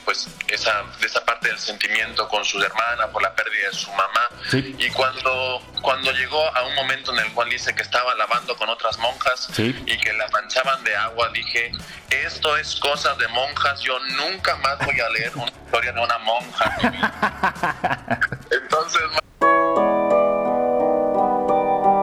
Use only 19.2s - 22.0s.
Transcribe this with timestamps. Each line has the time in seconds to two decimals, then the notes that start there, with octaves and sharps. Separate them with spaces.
19.41 E3 C#5
19.76 G#3 B3 D5
20.10 E3 D5
20.45 G#3 B3
20.80 D#3
21.14 G3 B3
21.48 D#3 D5
21.84 G3